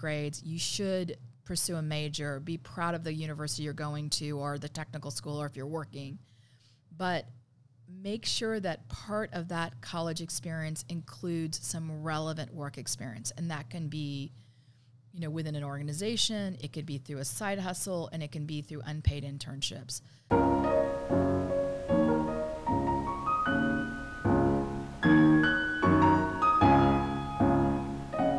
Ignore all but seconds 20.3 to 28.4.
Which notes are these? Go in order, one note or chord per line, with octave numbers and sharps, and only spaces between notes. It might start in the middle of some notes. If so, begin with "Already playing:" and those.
C#2 C#3 A#4
D#5
C#5
F#2 C#3 C#5
C#5
D#2 D#3 C#5
A#4
D#5
C#2 C#3 A#5
A#5
C#6
D#6
D#2 C#3 F#6
C#2 C#3
D#2 D#3 G#6
F#6
F#2 D#3 C#6
A#5
D#6
C#2 C#3 G#5
C#2 C#3
D#5
C#3 F#5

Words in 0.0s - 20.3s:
grades. You should pursue a major, be proud of the university you're going to or the technical school or if you're working. But make sure that part of that college experience includes some relevant work experience and that can be you know within an organization, it could be through a side hustle and it can be through unpaid internships.